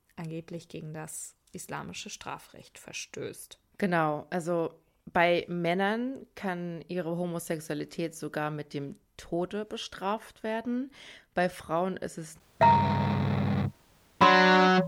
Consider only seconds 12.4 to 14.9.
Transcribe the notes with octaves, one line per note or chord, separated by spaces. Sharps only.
C#2 G2 E5 A#5
F#3 D4 B5 C6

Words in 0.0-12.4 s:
angeblich gegen das islamische Strafrecht verstößt. Genau, also bei Männern kann ihre Homosexualität sogar mit dem Tode bestraft werden. Bei Frauen ist es